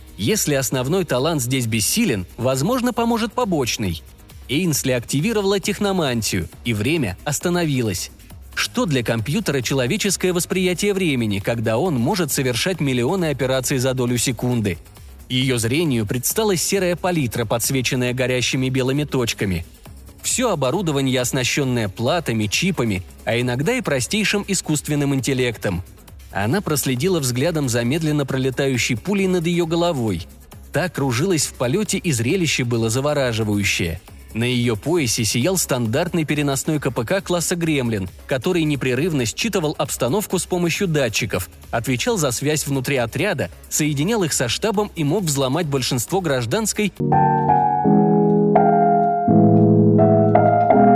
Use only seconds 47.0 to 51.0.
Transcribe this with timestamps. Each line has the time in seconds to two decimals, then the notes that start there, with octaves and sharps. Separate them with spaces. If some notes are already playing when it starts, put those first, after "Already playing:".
Already playing: D3 F#3 A#3
47.12 G5 A5
47.48 F#5 G#5
47.84 E3 G#3 C#4
48.55 F5 G5
49.27 A2 E3 G#3
49.98 E5 F#5
50.34 D#5 F5
50.70 B2 G#3 C#4 F5 G5